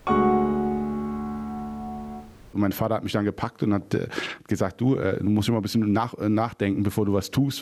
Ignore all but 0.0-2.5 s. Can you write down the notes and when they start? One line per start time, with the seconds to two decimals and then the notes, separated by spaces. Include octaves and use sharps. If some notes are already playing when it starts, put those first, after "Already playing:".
0.07 D2 G#3 F#4 F#5 C#6